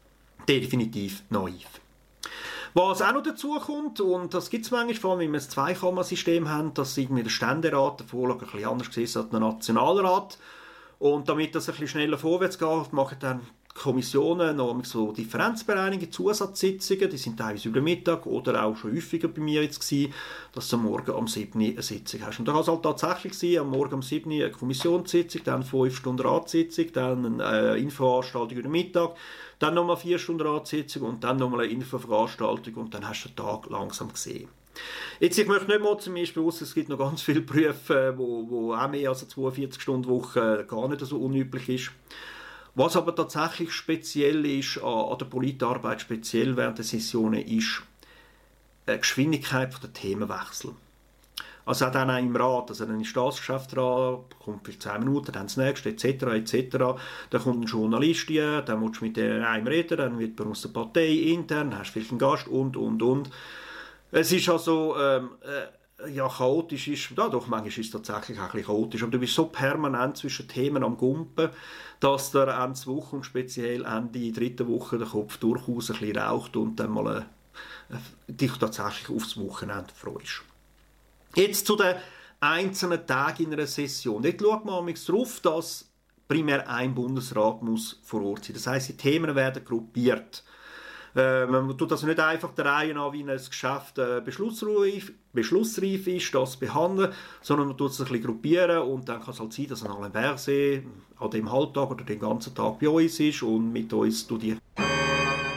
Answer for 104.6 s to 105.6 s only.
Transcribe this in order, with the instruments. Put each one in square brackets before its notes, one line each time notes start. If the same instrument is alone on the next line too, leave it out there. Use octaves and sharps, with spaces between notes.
[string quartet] D#2 C#3 D#6 G6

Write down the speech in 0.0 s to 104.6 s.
definitiv naiv. Was auch noch dazu kommt, und das gibt es manchmal, vor allem wenn wir ein Zweikammersystem haben, dass irgendwie der Ständerat der Vorlage ein bisschen anders ist als der Nationalrat. Und damit das ein bisschen schneller vorwärts geht, machen dann Kommissionen noch so Differenzbereinigungen, Zusatzsitzungen, die sind teilweise über Mittag oder auch schon häufiger bei mir jetzt gewesen, dass du am Morgen um 7 Uhr eine Sitzung hast. Und da kann es halt tatsächlich sein, am Morgen um 7 Uhr eine Kommissionssitzung, dann 5 Stunden Ratssitzung, dann eine Infoveranstaltung über Mittag, dann nochmal 4 Stunden Ratssitzung und dann nochmal eine Infoveranstaltung und dann hast du den Tag langsam gesehen. Jetzt, ich möchte nicht mal zum Beispiel aus, es gibt noch ganz viele Berufe, wo, wo auch mehr als eine 42 Stunden Woche gar nicht so unüblich ist. Was aber tatsächlich speziell ist an, der Politarbeit, speziell während der Sessionen, ist die Geschwindigkeit der Themenwechsel. Also auch dann auch im Rat, also dann ist das Geschäft dran, kommt für 10 Minuten, dann das nächste, etc., etc. Dann kommt ein Journalist hier, dann musst du mit einem reden, dann wird bei uns eine Partei intern, hast vielleicht einen Gast und, und, und. Es ist also, ähm, äh, ja, chaotisch ist, ja doch, manchmal ist es tatsächlich auch ein bisschen chaotisch, aber du bist so permanent zwischen Themen am Gumpen, dass der Ende der Woche und speziell Ende der dritten Woche der Kopf durchaus ein bisschen raucht und dann mal äh, dich tatsächlich aufs Wochenende freust. Jetzt zu den einzelnen Tagen in einer Session. Dort schaut man darauf, dass primär ein Bundesrat muss vor Ort sein. Das heißt, die Themen werden gruppiert. Äh, man tut also nicht einfach der Reihe an, wie ein Geschäft äh, beschlussreif, beschlussreif ist, das behandeln, sondern man tut es ein bisschen gruppieren und dann kann es halt sein, dass ein Alain Berset an dem Halbtag oder den ganzen Tag bei uns ist und mit uns durch die